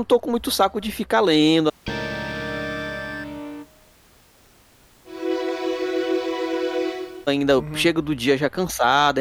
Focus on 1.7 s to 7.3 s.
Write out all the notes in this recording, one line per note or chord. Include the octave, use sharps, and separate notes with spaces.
C#2 A2 D4 A#4 D#5 D6 G6 A6
E4 F#4 B4